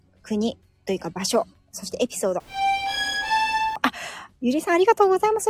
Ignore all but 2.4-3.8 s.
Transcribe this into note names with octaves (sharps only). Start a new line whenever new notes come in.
G5
G#6
A5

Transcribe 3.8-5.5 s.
あ、ゆりさんありがとうございます。